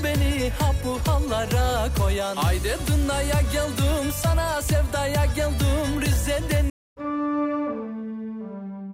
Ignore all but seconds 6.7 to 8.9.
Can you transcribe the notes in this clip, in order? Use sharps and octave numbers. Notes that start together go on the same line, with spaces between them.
D4
A3
G3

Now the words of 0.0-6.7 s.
beni? Ha bu hallara koyan. Haydi dünyaya geldim sana sevdaya geldim. Rize'den